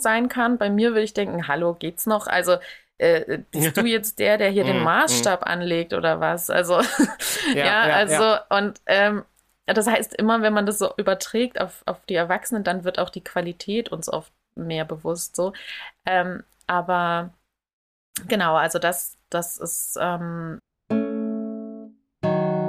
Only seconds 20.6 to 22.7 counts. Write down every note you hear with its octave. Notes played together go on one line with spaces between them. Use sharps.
A3 C#4
D#3 F#3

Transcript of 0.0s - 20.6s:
sein kann. Bei mir würde ich denken, hallo, geht's noch? Also, äh, bist du jetzt der, der hier den Mm, Maßstab anlegt oder was? Also, ja, Ja, ja, also, ja. und ähm, das heißt, immer wenn man das so überträgt auf, auf die Erwachsenen, dann wird auch die Qualität uns oft mehr bewusst so. Ähm, aber genau, also das, das ist ähm,